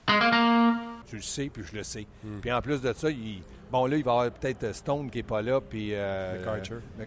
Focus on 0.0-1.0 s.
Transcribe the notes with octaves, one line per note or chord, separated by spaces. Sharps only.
G#3
A#3
A#3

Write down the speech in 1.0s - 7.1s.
Tu le sais, puis je le sais. Hmm. Puis en plus de ça, il, bon, là, il va y avoir peut-être Stone qui est pas là, puis... Euh, euh,